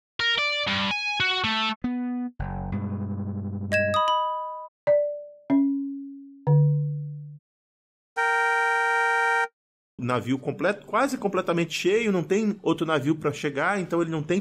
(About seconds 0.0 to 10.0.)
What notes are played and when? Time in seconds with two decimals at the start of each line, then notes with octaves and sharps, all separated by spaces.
0.20 A#4
0.38 D5
0.67 G2
0.91 G#5
1.20 F#4
1.44 A3
1.84 B3
2.39 F#1
2.72 G2 B2 G#3
3.72 D#5 G#6 E7
3.94 B5 D#6
4.08 B5
4.87 D5
5.50 C#4
6.47 D3
8.17 A#4 G5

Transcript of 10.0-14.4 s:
navio completo, quase completamente cheio, não tem outro navio para chegar, então ele não tem